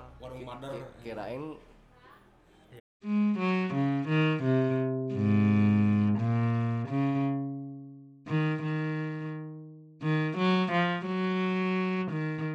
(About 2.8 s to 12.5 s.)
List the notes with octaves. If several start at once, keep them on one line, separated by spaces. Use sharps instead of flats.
G#3
F#3
C#3
D#3
C3
G#2
A#2
C#3
D#3
D#3
D#3
F#3
F3
F#3
D#3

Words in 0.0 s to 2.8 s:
warung mother. Kirain Ya,